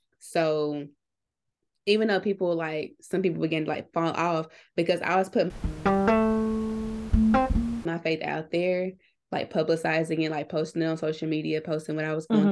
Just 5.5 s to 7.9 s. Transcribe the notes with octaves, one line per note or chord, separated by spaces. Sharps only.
D#3
G3
A3
A3
C4
C4
A#3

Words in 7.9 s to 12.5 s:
my faith out there, like publicizing it, like posting it on social media, posting what I was going mm-hmm.